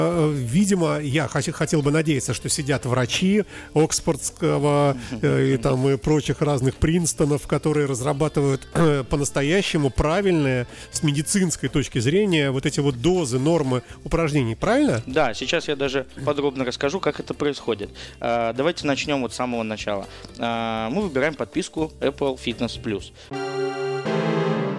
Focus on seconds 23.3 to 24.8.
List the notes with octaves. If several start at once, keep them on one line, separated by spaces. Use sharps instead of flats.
C#3 G4 F6
D#3 E3 A3 G4 G#4 C5
C#3 G3